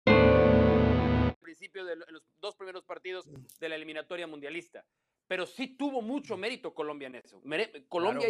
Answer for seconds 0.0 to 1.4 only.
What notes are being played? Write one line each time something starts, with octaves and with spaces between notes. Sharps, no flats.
D#2 A2 A3 B3 D4 C5